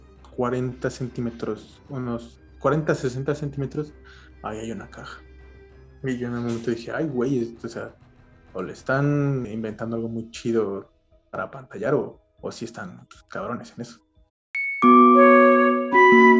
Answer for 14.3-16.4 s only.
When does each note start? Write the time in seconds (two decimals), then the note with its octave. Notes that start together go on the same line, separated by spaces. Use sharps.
14.55 C#7
14.82 B3 F#4 D6
15.15 C#5
15.93 C#4 F#4 B5
16.12 A#3